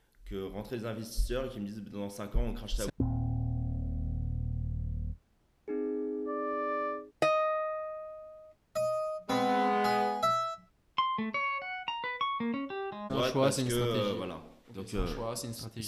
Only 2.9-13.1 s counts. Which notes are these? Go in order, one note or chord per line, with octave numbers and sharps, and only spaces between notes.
D#1 A#2 C4
C4 D#4 G#4
D5
D#5
D#5
G#3 B3 C4
G#4
E5
C6
A3
C#5
F#5
A#5
B4
C#6
A#3
C#4
G4
G#3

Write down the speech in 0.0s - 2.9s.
que rentrer des investisseurs et qui me disent dans 5 ans on crache ta C'est